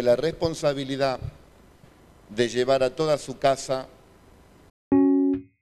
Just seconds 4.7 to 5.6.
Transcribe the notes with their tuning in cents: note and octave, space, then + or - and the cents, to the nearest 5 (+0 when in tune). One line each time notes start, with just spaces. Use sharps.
C#4 +0 F#4 +0